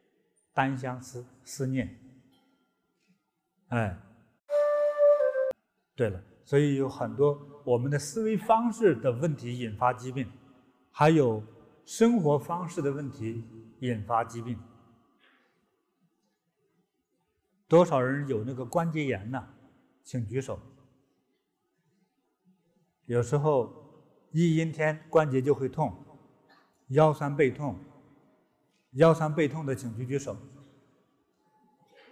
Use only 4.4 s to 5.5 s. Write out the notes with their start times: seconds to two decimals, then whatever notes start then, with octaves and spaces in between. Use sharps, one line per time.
4.50 D5
5.16 D5
5.20 C5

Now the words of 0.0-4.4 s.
单相思、思念？哎，